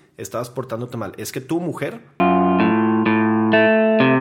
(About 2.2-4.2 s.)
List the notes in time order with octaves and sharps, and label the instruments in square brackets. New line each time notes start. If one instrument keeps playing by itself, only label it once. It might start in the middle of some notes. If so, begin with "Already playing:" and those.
Already playing: [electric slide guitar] F#2 F4
A2
A2
A3
C3